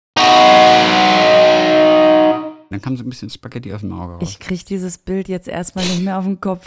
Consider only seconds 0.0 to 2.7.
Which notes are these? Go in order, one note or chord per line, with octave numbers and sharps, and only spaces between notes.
D#4 F#4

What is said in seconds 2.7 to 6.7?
Dann kam so ein bisschen Spaghetti aus dem Auge raus. Ich kriege dieses Bild jetzt erstmal nicht mehr auf den Kopf.